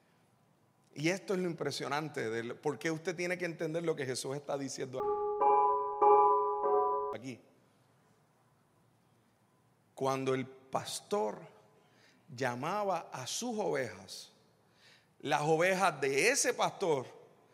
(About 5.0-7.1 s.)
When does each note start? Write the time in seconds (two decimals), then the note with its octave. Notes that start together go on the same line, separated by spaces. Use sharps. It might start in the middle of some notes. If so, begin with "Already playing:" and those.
Already playing: G#4 G#5
5.40 G#4 C#5 G#5 B5
6.01 G#4 C#5 G#5 B5
6.63 G#4 C#5 F#5 B5